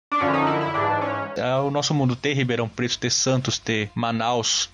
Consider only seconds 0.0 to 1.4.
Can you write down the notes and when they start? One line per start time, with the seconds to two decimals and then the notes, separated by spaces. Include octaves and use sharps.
0.12 D4
0.20 F#2 D3 F3 C#4
0.34 D#4
0.47 E4
0.61 E4
0.74 G#2 E3 D4
1.01 C#4